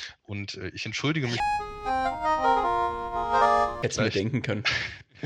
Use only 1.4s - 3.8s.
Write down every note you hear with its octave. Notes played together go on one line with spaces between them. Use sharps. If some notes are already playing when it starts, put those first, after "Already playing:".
Already playing: G#5
G#4
C4 G5
F5
D#4
D#5
C4
A#4
G#4
F4 A#4
A#3
G#4
C5
A#3 D5
F4